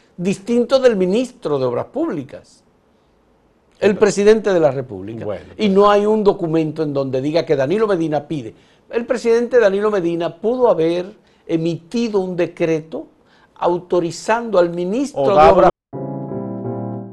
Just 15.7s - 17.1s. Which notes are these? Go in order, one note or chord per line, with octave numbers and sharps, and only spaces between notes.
C#3 E3 G3 C4
A#2 G3 C4 E4
A#2 G3 C4 E4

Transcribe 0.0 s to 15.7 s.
distinto del ministro de Obras Públicas El presidente de la República. Bueno, y no hay un documento en donde diga que Danilo Medina pide. El presidente Danilo Medina pudo haber emitido un decreto autorizando al ministro O de Obras